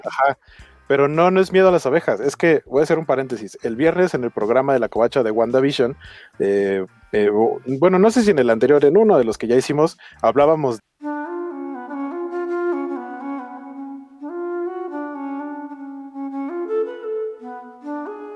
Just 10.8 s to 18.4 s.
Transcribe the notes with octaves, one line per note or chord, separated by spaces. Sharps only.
D4
F4
C#4
B3
D4
C#4
F4
F4
F4
C#4
C#4
B3
C#4
B3
C#4
C#4
D4
F4
F#4
D4
C#4
D4
D4
C#4
C#4
C#4
F4
A4
B4
A4
B3
D4
G#4